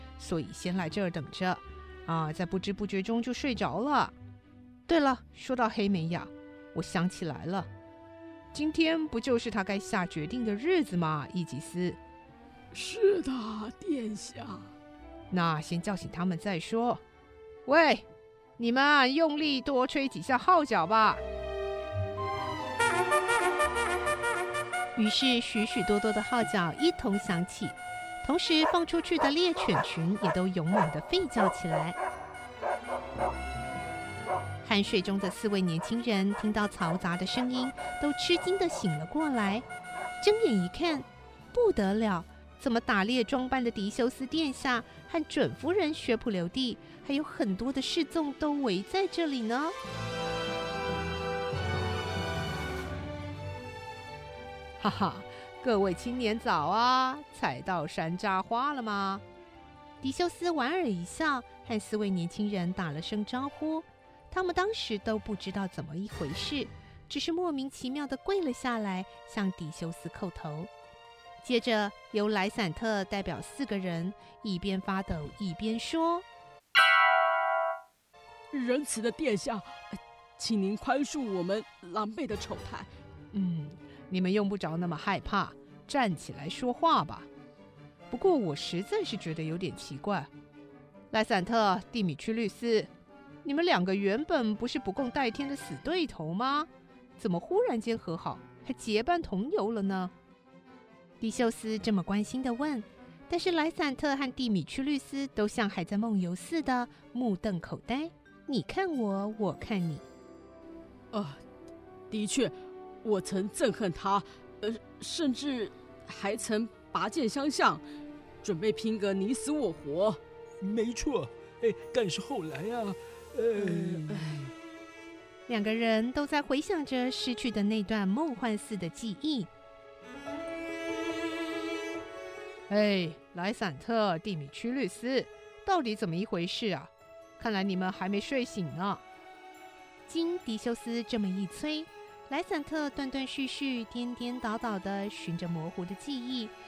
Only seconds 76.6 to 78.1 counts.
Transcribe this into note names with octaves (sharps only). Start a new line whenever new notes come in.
E5 F#5 G5 B5 C#6 F6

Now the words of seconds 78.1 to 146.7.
：“仁慈的殿下，请您宽恕我们狼狈的丑态。嗯，你们用不着那么害怕。”站起来说话吧。不过我实在是觉得有点奇怪，莱散特、蒂米屈律斯，你们两个原本不是不共戴天的死对头吗？怎么忽然间和好，还结伴同游了呢？迪修斯这么关心地问，但是莱散特和蒂米屈律斯都像还在梦游似的，目瞪口呆。你看我，我看你。呃，的确，我曾憎恨他，呃，甚至。还曾拔剑相向，准备拼个你死我活。没错，哎，但是后来啊，呃，两个人都在回想着失去的那段梦幻似的记忆。哎，莱散特、蒂米屈律斯，到底怎么一回事啊？看来你们还没睡醒呢。经迪修斯这么一催。莱散特断断续续、颠颠倒倒的循着模糊的记忆，